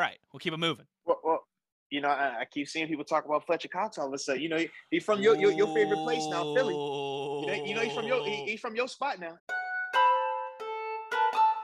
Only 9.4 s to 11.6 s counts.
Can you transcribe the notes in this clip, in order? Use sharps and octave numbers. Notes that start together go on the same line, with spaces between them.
F#5
C5 A5 B5 E6
A4
A#4 B4 A5
A5 D#6 E6